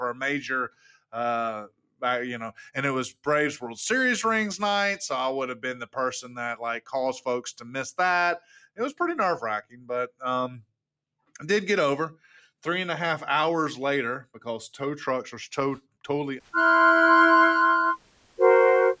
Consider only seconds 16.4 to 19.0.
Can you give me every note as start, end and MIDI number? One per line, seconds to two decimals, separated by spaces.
16.55 17.90 64
16.55 17.90 84
16.55 17.90 89
16.55 17.90 90
18.38 18.88 66
18.38 18.88 70
18.38 18.88 72